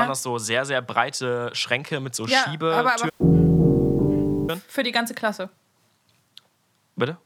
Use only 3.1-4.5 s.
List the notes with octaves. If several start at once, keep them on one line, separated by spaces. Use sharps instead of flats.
E1 E2 C#3 F#3 A#3
E1 E2 C#3 F#3 A#3
G2 D3 G3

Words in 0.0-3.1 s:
waren das so sehr, sehr breite Schränke mit so ja aber, Schiebetüren.